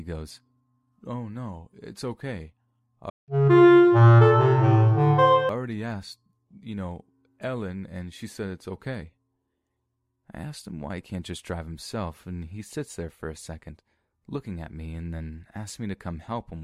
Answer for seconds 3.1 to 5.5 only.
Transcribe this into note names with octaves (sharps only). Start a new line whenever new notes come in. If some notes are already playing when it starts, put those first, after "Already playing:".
C#3
F4
A#2
A4
C3
A2
D3
C5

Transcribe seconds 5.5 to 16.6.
already asked, you know, Ellen, and she said it's okay. I asked him why he can't just drive himself, and he sits there for a second, looking at me, and then asks me to come help him